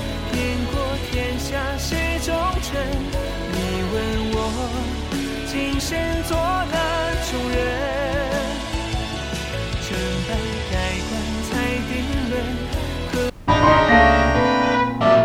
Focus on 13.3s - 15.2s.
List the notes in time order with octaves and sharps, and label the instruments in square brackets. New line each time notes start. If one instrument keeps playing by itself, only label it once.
[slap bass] D1 G1 E2 [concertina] D4 G5 A#5 [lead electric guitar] D#4 [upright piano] B5
[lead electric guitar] C#3 C#4 [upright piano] D#4 C6
[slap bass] C#2 A#3 [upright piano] A3 F5 A#6
[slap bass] A#2 C4 [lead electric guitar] B4
[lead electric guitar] F#3 A#3 [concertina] G4 D5 A5 [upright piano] E5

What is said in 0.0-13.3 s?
遍过天下是忠臣。你问我今生做哪种人？成败盖棺才定论，何